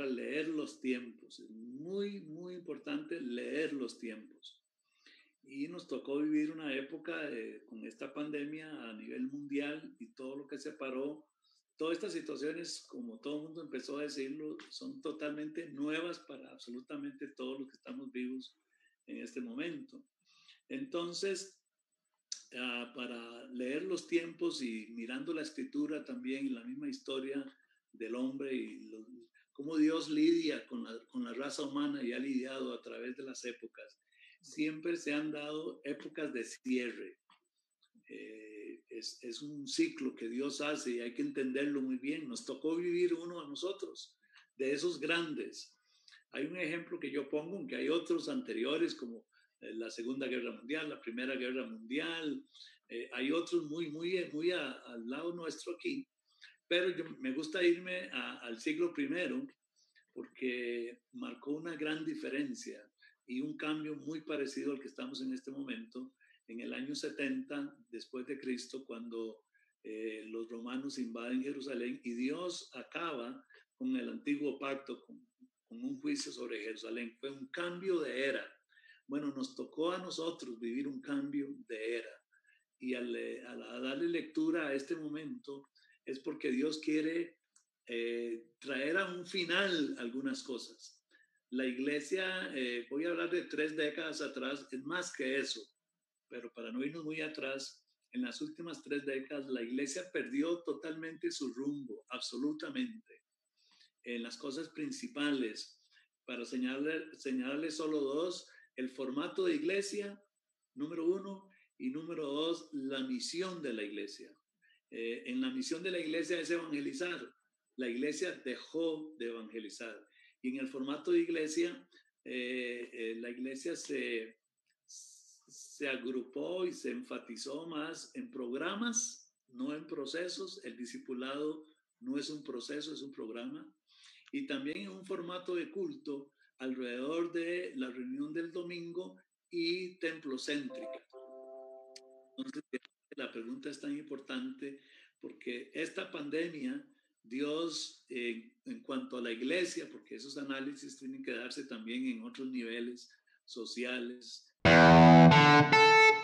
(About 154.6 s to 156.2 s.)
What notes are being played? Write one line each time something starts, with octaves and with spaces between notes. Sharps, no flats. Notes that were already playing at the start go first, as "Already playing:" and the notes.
E2
D3
A4